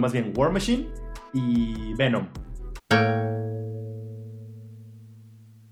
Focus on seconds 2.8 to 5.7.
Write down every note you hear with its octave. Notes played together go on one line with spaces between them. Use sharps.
A2 A#3 C#5 G5